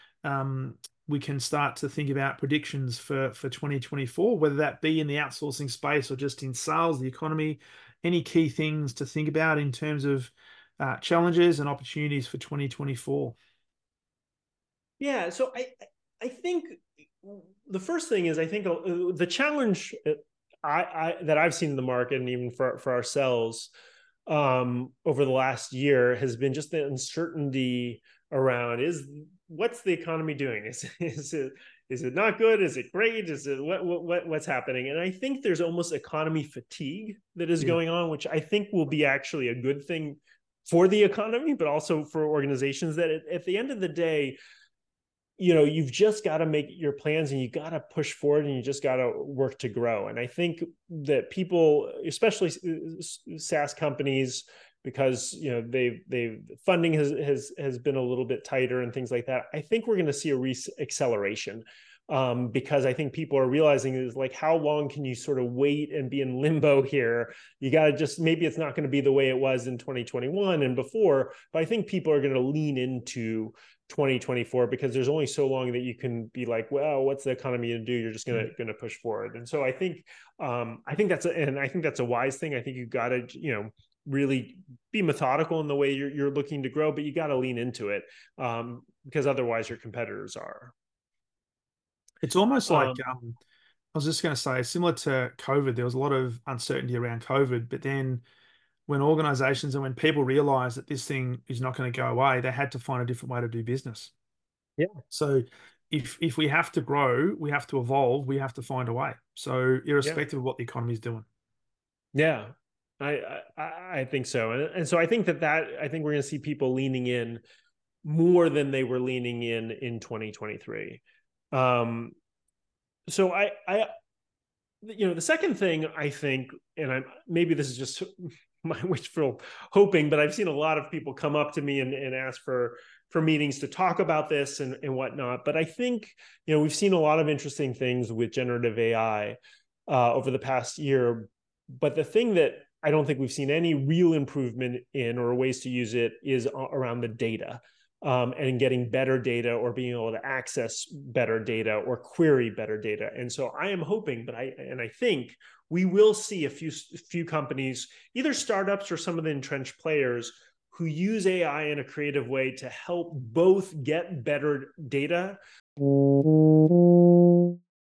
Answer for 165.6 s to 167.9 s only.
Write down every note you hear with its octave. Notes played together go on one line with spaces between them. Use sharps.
C#3
D#3
F3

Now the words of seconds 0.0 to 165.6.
um, we can start to think about predictions for for 2024, whether that be in the outsourcing space or just in sales, the economy? any key things to think about in terms of uh, challenges and opportunities for 2024? Yeah, so I I think the first thing is I think uh, the challenge uh, I, I that I've seen in the market and even for for ourselves um, over the last year has been just the uncertainty around is what's the economy doing? Is is it is it not good? Is it great? Is it what what what's happening? And I think there's almost economy fatigue that is yeah. going on, which I think will be actually a good thing for the economy, but also for organizations that at, at the end of the day, you know, you've just got to make your plans and you got to push forward and you just got to work to grow. And I think that people, especially SaaS companies, because you know they've they've funding has has has been a little bit tighter and things like that. I think we're going to see a re acceleration um, because I think people are realizing is like how long can you sort of wait and be in limbo here? You got to just maybe it's not going to be the way it was in 2021 and before, but I think people are going to lean into 2024 because there's only so long that you can be like, well, what's the economy going to do? You're just going to going to push forward, and so I think um, I think that's a, and I think that's a wise thing. I think you got to you know really be methodical in the way you're, you're looking to grow, but you got to lean into it um, because otherwise your competitors are. It's almost like um, um, I was just going to say, similar to COVID, there was a lot of uncertainty around COVID, but then when organizations and when people realized that this thing is not going to go away, they had to find a different way to do business. Yeah. So if if we have to grow, we have to evolve, we have to find a way. So irrespective yeah. of what the economy is doing. Yeah, I, I, I think so, and and so I think that that I think we're going to see people leaning in more than they were leaning in in 2023. Um, so I I you know the second thing I think, and I'm maybe this is just my wishful hoping, but I've seen a lot of people come up to me and, and ask for for meetings to talk about this and, and whatnot. But I think you know we've seen a lot of interesting things with generative AI uh, over the past year. But the thing that I don't think we've seen any real improvement in or ways to use it is around the data um, and getting better data or being able to access better data or query better data. And so I am hoping, but I and I think we will see a few few companies, either startups or some of the entrenched players, who use AI in a creative way to help both get better data